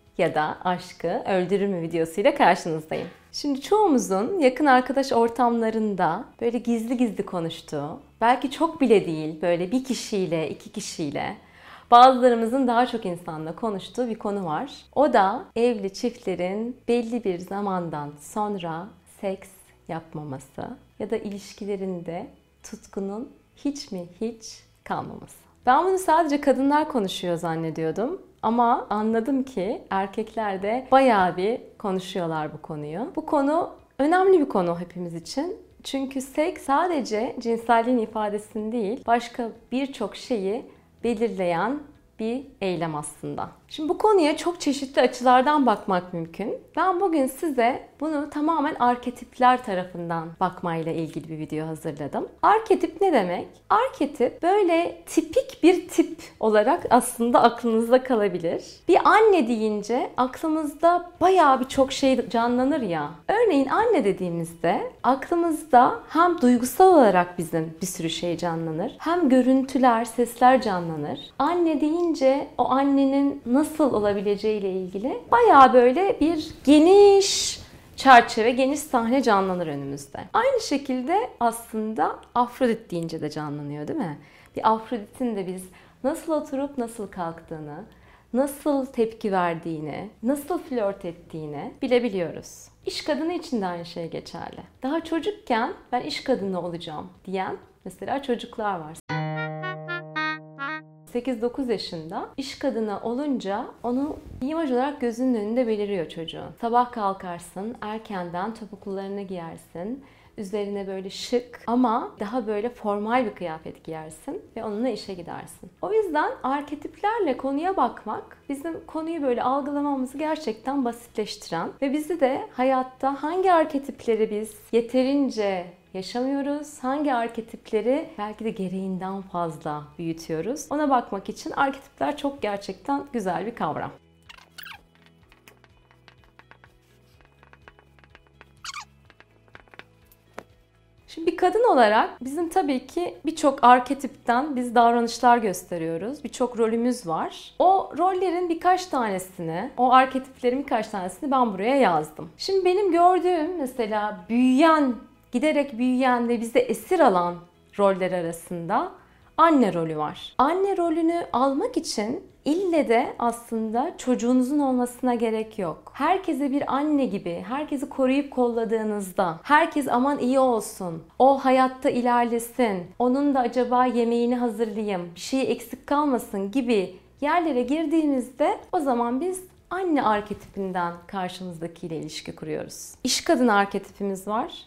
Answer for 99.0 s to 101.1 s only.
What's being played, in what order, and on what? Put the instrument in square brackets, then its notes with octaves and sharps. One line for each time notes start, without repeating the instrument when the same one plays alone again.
[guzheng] D#3 [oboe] B4
[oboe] A#4
F#4
F4
D#4
C#4
D#4